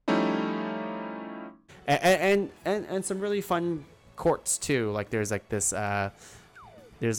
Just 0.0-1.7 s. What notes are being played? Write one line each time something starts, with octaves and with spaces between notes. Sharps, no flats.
F3 G3 A3 C#4 D#4 E4